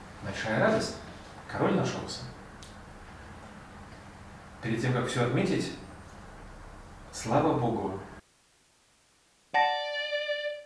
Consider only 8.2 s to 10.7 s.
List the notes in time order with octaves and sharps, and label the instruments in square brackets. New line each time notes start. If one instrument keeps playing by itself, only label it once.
[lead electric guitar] D5 [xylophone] F#5 A5 A#6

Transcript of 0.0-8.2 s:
большая радость. Король нашелся. Перед тем, как все отметить, слава Богу,